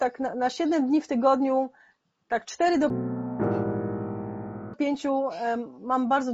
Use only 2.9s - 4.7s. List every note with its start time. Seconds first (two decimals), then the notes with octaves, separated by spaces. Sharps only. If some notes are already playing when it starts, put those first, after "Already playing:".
Already playing: B1 B2 F#3 A3 C4
3.39 A#1 G#2 E3 G3 A#3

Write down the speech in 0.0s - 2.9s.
tak na, na 7 dni w tygodniu tak 4 do